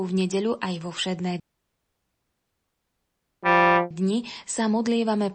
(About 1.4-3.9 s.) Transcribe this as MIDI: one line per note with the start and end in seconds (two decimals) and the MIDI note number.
3.45 3.83 53
3.45 3.77 55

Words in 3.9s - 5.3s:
dni sa modlievame